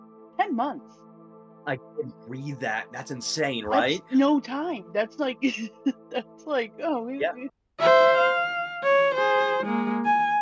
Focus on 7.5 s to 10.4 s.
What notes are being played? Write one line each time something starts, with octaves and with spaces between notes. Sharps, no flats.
C5 E5
F5
C#5
G#4 C5
G#3 A#3
G#5